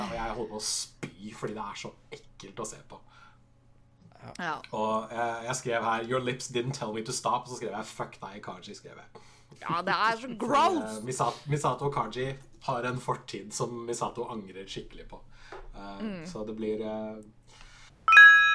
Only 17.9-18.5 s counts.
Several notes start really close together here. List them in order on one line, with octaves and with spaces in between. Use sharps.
E6 D#7 G#6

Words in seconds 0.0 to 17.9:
Og jeg holder på å spy fordi det er så ekkelt å se på. Ja. Og jeg, jeg skrev her 'Your lips didn't tell me to stop', og så skrev jeg 'fuck deg, Kaji'. skrev jeg. ja, det er så Eh, gross! Misato, Misato og Kaji har en fortid som Misato angrer skikkelig på. Eh, Så det blir eh,